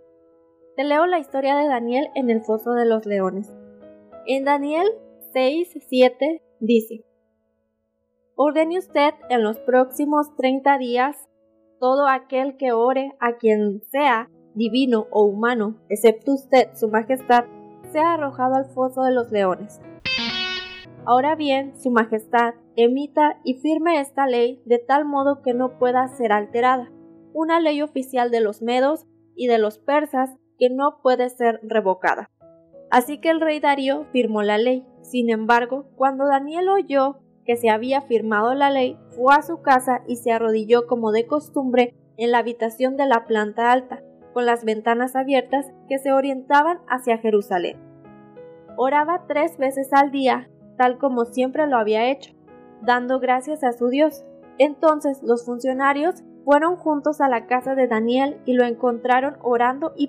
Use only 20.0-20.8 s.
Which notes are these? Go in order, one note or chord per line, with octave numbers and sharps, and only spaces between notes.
C5
A#3
F#4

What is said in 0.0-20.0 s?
Te leo la historia de Daniel en el foso de los leones. En Daniel 6, 7 dice, Ordene usted en los próximos 30 días todo aquel que ore a quien sea, divino o humano, excepto usted, su majestad, sea arrojado al foso de los leones.